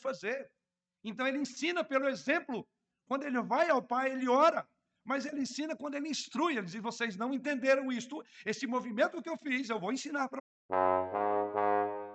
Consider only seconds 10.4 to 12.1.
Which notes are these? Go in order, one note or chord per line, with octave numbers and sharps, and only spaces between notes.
F#2
G#2
G#2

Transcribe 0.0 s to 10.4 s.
fazer. Então ele ensina pelo exemplo. Quando ele vai ao Pai, ele ora. Mas ele ensina quando ele instrui. Ele diz: vocês não entenderam isto, esse movimento que eu fiz, eu vou ensinar para